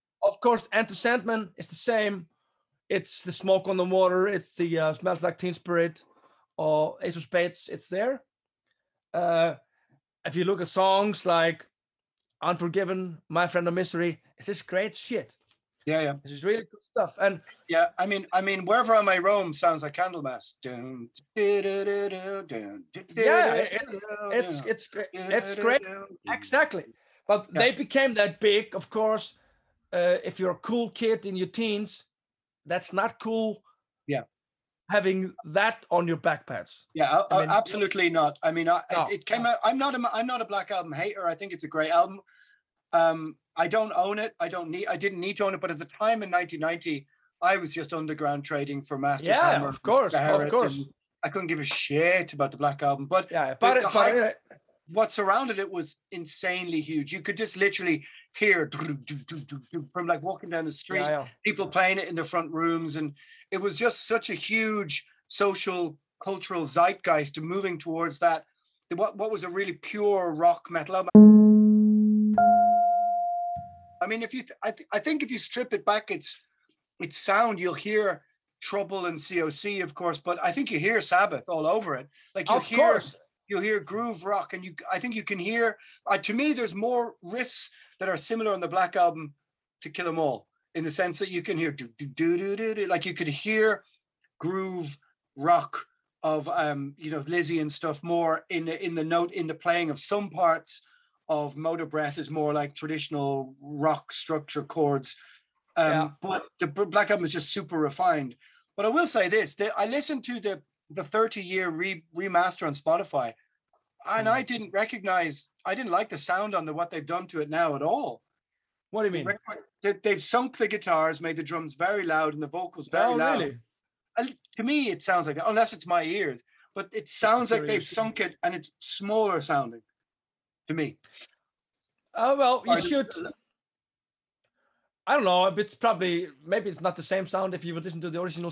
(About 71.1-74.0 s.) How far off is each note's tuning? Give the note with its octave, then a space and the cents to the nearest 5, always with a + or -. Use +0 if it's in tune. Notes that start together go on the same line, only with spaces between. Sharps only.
G#3 +40
F5 +5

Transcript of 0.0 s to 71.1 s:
of course, Enter Sandman is the same. It's the smoke on the water. It's the uh, smells like Teen Spirit, or Ace of Spades. It's there. Uh, if you look at songs like Unforgiven, My Friend of Misery, it's just great shit. Yeah, yeah. This is really good stuff. And Yeah, I mean, I mean, wherever I may roam sounds like. Dun, du- Yeah, it- it's it's it's great. Exactly. But Yeah. they became that big, of course. Uh, if you're a cool kid in your teens, that's not cool. Yeah. Having that on your backpacks. Yeah, I I- mean- absolutely not. I mean, I, No, it, it came no. out. I'm not a I'm not a Black Album hater. I think it's a great album. Um, I don't own it. I don't need. I didn't need to own it. But at the time in 1990, I was just underground trading for Masters Yeah, Hammer. of course, of course. I couldn't give a shit about the Black Album. But Yeah, But but, the but uh, what surrounded it was insanely huge. You could just literally hear from like walking down the street, yeah, yeah. people playing it in their front rooms, and it was just such a huge social cultural zeitgeist moving towards that. What what was a really pure rock metal album?